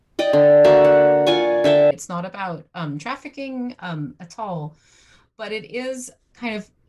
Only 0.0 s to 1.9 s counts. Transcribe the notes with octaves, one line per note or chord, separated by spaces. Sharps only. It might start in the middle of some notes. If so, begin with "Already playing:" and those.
D5 D#5 G5
D3
A#3 F#4 D5 E5
F#5
F4 D5 G#5 C#6
D3 E5 G5 A5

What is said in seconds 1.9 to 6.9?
It's not about um, trafficking um, at all, but it is kind of